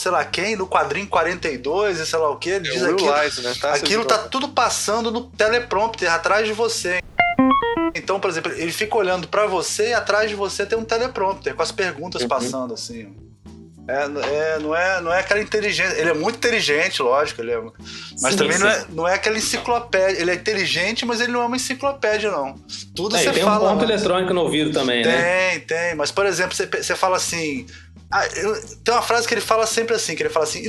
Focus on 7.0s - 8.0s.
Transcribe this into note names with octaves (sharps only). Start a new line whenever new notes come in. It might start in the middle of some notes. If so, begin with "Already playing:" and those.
F5
C4
C#6
A#4
E4